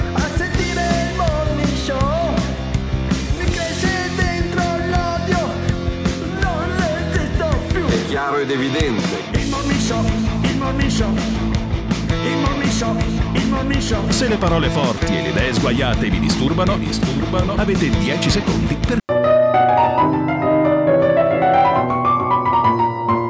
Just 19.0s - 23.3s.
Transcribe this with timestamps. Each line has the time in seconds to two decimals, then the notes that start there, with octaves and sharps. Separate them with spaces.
19.09 B2 D5
19.24 D#5
19.54 B2 F#5
19.69 G#5
19.77 A#5
19.83 A5
19.98 C3 D#3 B5
20.13 A5
20.28 F5
20.42 C3 D#3 D#5
20.65 D5
20.87 C3 E3 C#5
21.02 D5
21.17 E5
21.31 C3 E3 F5
21.42 F#5
21.54 G5
21.65 B5
21.76 B2 C6
21.90 C#6
22.05 D6
22.20 B2 C#6
22.31 B5
22.45 B5
22.53 A#5
22.64 A#2 B5
22.79 A#5
23.08 A#2 C6